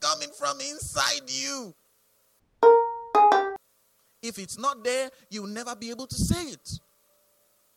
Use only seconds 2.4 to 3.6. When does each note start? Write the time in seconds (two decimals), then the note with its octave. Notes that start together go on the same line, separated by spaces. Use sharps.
2.63 A#4
3.15 G#4
3.32 G4